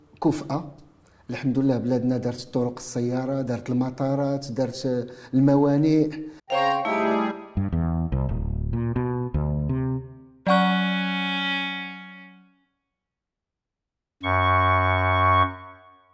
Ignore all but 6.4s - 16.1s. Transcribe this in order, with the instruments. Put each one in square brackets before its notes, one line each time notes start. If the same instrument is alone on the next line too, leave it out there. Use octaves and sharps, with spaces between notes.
[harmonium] C#3 G5 [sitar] C4 C5 C#5 [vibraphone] F5 C#6 [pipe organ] A#5
[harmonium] D2 E5 [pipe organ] G3 G#4 [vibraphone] A3 E4 [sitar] D#4 G4
[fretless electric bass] G2
E2
C2
D1
A#2
B2
D2
C3
[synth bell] F#3 F#5 F#6 [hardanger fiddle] C#4 [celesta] D5 C#6
[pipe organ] F#2 C#6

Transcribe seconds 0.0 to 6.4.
كفأة. الحمد لله بلادنا دارت طرق السيارة دارت المطارات دارت الموانئ.